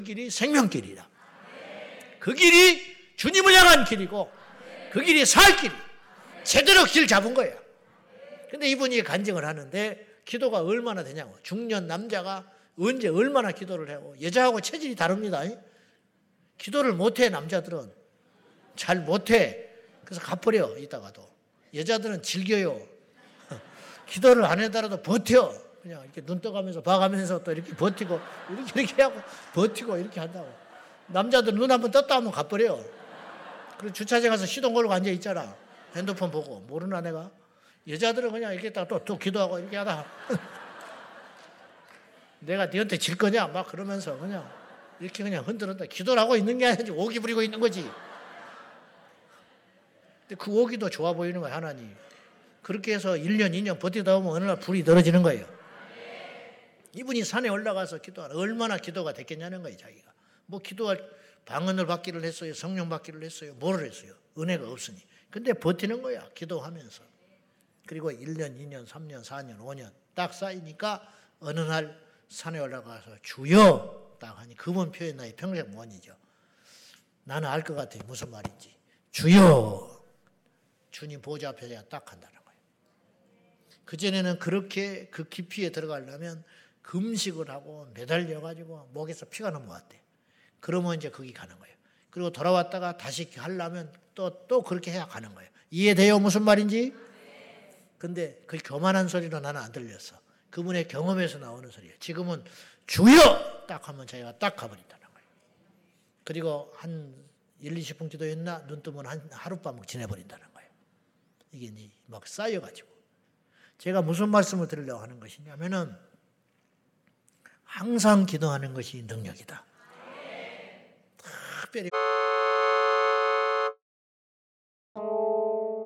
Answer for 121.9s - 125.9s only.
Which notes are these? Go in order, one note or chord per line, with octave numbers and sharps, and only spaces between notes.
A4 C#5 F#5 C6 D#6
G#3 A3